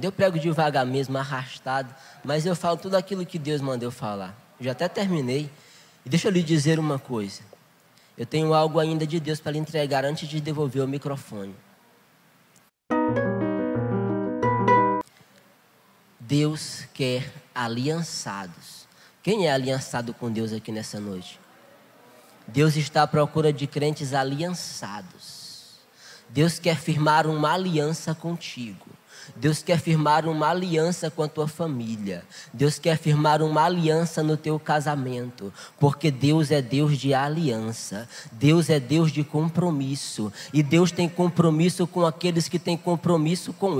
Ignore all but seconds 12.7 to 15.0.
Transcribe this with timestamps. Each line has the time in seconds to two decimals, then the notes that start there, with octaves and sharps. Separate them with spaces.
12.90 B3 D#4
13.08 A#2
13.16 C#5
13.25 G3
13.41 D#4
13.59 B3
13.75 A#2
13.91 G3
14.09 D#4
14.26 B3
14.42 A#2 B4
14.59 G3
14.68 B4
14.76 D#4